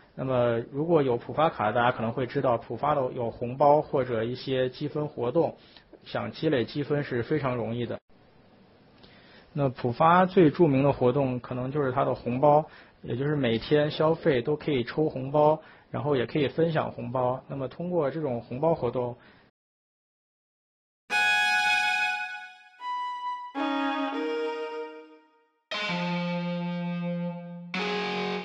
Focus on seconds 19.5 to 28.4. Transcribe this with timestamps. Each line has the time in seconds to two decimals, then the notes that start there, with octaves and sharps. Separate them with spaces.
21.11 F#5 G#5
22.80 B5
23.55 C#4 D#4
24.15 D#4 A#4
25.72 D#5 C6
25.88 F3
27.75 F#3 G#4